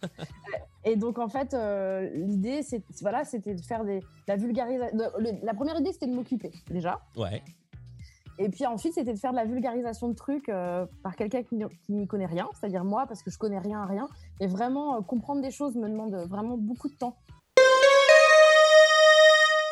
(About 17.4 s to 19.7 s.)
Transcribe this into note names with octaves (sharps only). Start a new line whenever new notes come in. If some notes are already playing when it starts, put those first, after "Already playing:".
C5
C#5
D#5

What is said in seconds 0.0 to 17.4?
Et donc en fait, euh, l'idée, c'est voilà, c'était de faire des la vulgarisation. La première idée, c'était de m'occuper déjà. Ouais. Et puis ensuite, c'était de faire de la vulgarisation de trucs euh, par quelqu'un qui, n'y- connaît rien, c'est-à-dire moi, parce que je connais rien à rien. Et vraiment, euh, comprendre des choses me demande vraiment beaucoup de temps.